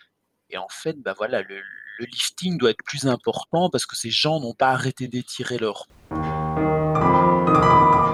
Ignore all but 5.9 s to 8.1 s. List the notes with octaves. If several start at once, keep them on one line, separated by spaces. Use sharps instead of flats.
D#2
D#3
D6
F2 B5
D#3 D#6
D6
B5
D6
D6